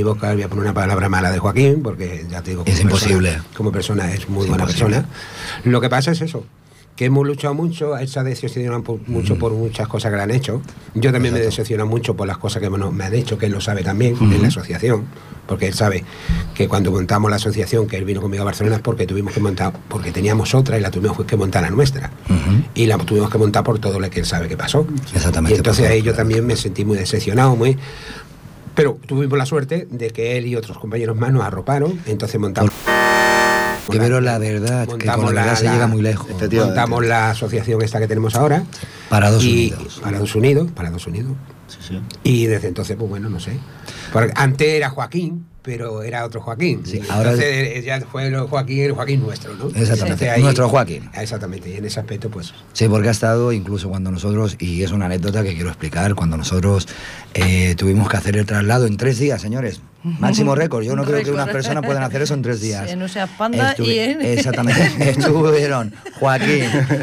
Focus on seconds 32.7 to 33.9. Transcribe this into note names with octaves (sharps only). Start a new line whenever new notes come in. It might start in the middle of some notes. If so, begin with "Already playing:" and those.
A#2 G3 D#5 A5